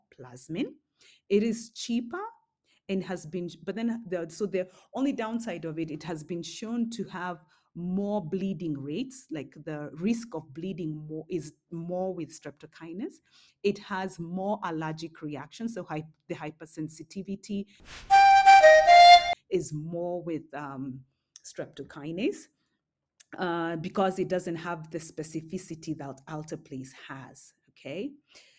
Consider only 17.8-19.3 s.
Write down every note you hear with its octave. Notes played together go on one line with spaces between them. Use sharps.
G5
G5
D#5
F5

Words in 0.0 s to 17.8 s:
plasmin. It is cheaper and has been, but then the, so the only downside of it, it has been shown to have more bleeding rates, like the risk of bleeding more is more with streptokinase. It has more allergic reactions, so hy- the hypersensitivity